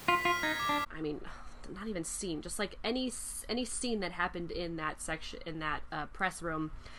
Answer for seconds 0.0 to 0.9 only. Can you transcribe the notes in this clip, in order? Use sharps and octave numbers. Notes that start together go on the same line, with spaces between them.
F4 B6
F4 F6
D#4 G#6
D6
D4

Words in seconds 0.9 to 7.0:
I mean, not even scene, just like any any scene that happened in that section in that uh, press room